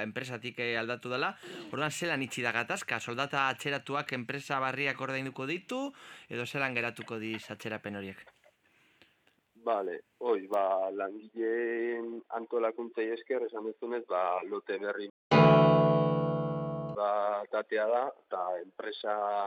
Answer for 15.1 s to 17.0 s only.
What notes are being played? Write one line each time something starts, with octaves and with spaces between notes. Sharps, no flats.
D2 E3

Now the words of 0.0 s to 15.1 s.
enpresatik eh, aldatu dela, orduan zelan itxi da gatazka, soldata atxeratuak enpresa barriak ordainduko ditu, edo zelan geratuko diz atxerapen horiek? Bale, oi, ba, langileen antolakuntzei esker, esan duzunez, ba, lote berri